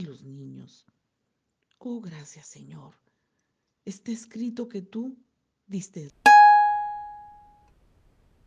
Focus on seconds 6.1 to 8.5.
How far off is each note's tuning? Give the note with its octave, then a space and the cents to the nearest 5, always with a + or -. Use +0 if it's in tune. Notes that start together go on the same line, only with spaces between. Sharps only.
G#5 +0